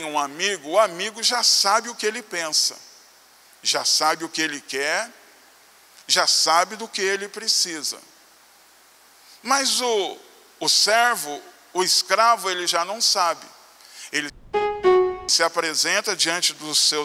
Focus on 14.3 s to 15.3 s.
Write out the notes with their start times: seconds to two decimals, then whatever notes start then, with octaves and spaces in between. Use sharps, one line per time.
14.54 G#4
14.84 F#4